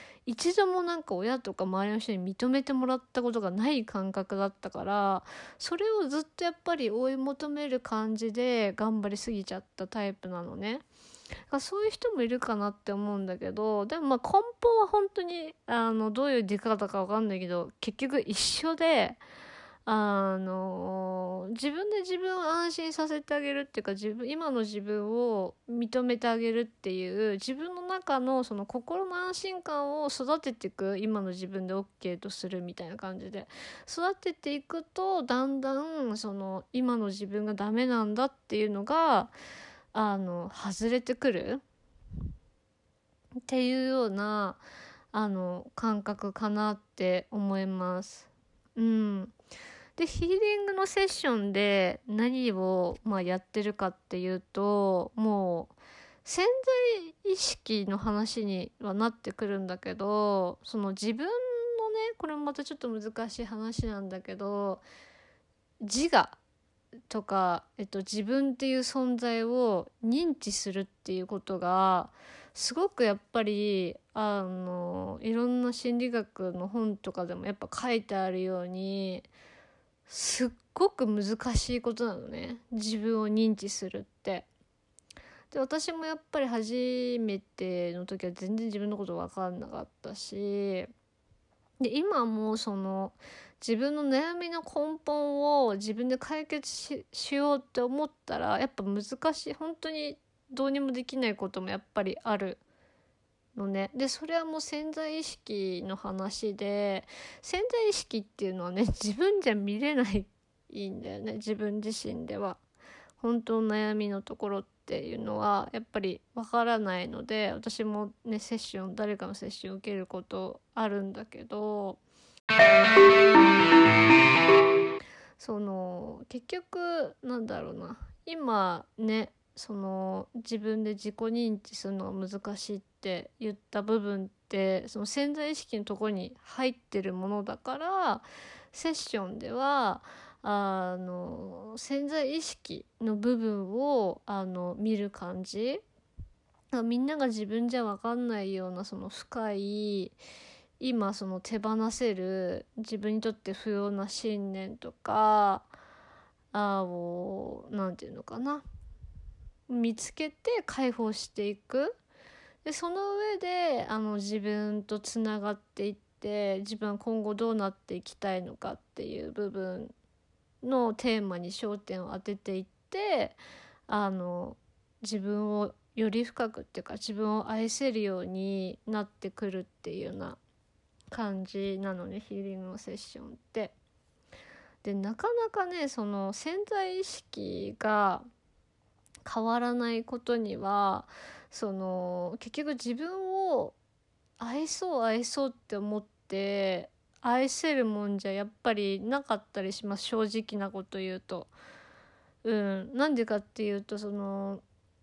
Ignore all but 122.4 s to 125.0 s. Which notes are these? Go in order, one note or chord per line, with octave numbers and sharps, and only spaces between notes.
A3
G3 E5
A3
G4
A3
G3 E4
E3
E4
A2
C3 E4
E3
G4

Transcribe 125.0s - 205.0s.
その結局なんだろうな。今ねその自分で自己認知するのが難しいっって言った部分ってその潜在意識のとこに入ってるものだからセッションではあの潜在意識の部分をあの見る感じ。みんなが自分じゃ分かんないようなその深い今その手放せる自分にとって不要な信念とかあを何て言うのかな。見つけて解放していく。でその上であの自分とつながっていって自分は今後どうなっていきたいのかっていう部分のテーマに焦点を当てていってあの自分をより深くっていうか自分を愛せるようになってくるっていうような感じなのねヒーリングのセッションって。でなかなかねその潜在意識が変わらないことにはその結局自分を愛そう愛そうって思って愛せるもんじゃやっぱりなかったりします正直なこと言うと。うん、なんでかっていうとその